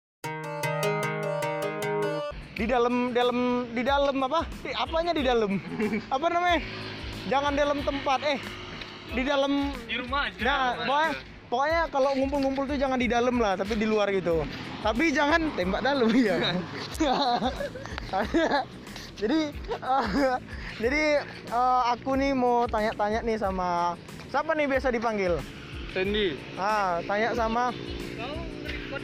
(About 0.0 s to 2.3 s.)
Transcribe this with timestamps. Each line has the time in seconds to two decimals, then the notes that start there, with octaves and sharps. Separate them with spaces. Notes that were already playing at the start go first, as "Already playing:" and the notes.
0.24 D#3
0.44 D4
0.63 D#3
0.83 G#3
1.03 D#3
1.23 D4
1.42 D#3
1.62 G#3
1.82 D#3
2.02 D4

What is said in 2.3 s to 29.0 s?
di dalam dalam di dalam apa? Di, apanya di dalam? apa namanya? Jangan dalam tempat. Eh, di dalam di rumah aja Nah, pokoknya, pokoknya kalau ngumpul-ngumpul tuh jangan di dalam lah, tapi di luar gitu. Tapi jangan tembak dalam ya. jadi eh, jadi eh, aku nih mau tanya-tanya nih sama siapa nih biasa dipanggil? Sendi. Ah, tanya sama kau record